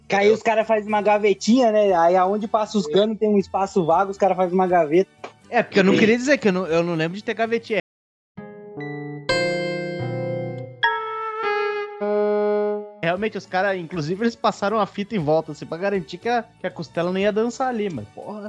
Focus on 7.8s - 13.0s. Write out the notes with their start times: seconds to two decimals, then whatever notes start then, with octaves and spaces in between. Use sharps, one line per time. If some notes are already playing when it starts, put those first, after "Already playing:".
8.37 G#3
8.77 D3 B6
9.29 D#3 F#3 F4 C5
9.99 B2 C4
10.83 A4 A#5 G#6
11.43 G#4
12.01 G#3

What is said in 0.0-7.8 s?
Que aí os caras fazem uma gavetinha, né? Aí aonde passa os canos tem um espaço vago, os caras fazem uma gaveta. É, porque eu não queria dizer que eu não, eu não lembro de ter gavetinha.